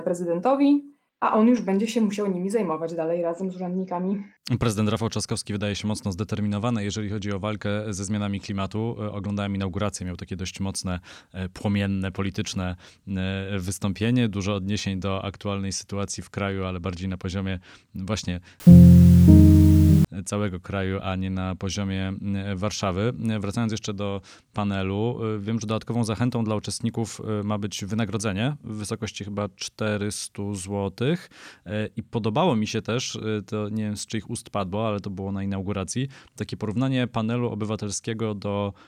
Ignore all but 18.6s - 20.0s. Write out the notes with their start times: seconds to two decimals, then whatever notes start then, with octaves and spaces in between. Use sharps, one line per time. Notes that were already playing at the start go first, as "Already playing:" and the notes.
18.67 F2 C3 F3
19.28 F2 D#3 G#3 D#4
19.89 D#3 G3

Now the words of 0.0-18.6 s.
prezydentowi, a on już będzie się musiał nimi zajmować dalej razem z urzędnikami. Prezydent Rafał Trzaskowski wydaje się mocno zdeterminowany, jeżeli chodzi o walkę ze zmianami klimatu. E, oglądałem inaugurację, miał takie dość mocne, e, płomienne, polityczne e, wystąpienie, dużo odniesień do aktualnej sytuacji w kraju, ale bardziej na poziomie właśnie